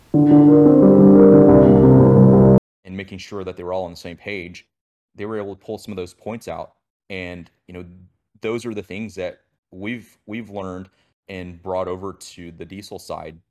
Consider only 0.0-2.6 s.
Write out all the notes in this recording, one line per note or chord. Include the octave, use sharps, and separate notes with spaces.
D3
D3
A#4
C4
G3
D3
A#4
D3
C2
A#3
C3
C2
C2
C2